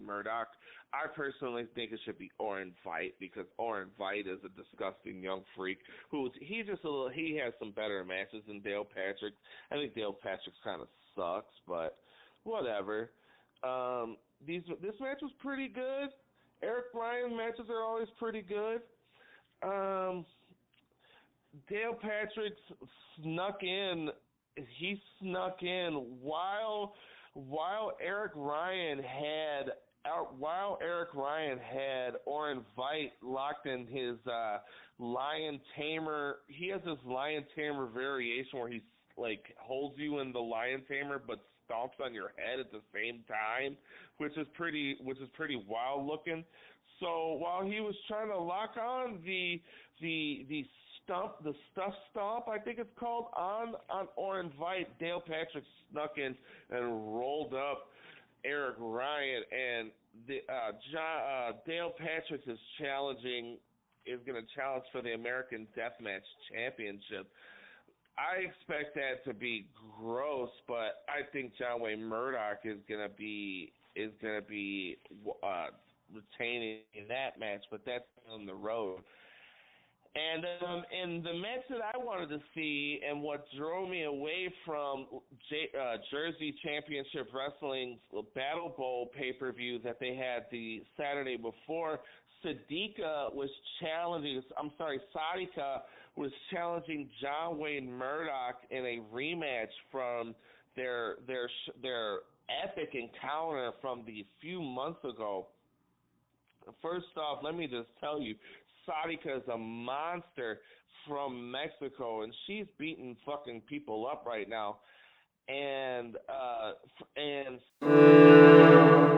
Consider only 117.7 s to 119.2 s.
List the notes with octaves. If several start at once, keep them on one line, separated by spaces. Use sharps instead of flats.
D3 E3